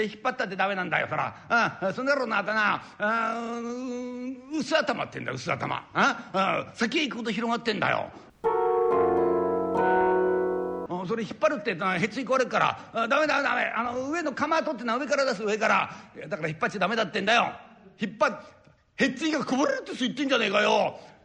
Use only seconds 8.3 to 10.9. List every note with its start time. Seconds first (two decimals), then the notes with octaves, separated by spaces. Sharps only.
8.44 F#4 A4 A#4
8.91 F#2 F4
9.17 E4
9.74 F#3 F#4 B4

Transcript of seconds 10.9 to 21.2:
それ引っ張るってへつい壊れるから。ダメだダメあの上の釜取ってのは上から出す上から。だから引っ張っちゃダメだってんだよ。引っ張っへっついがこぼれるってそう言ってんじゃねえかよ。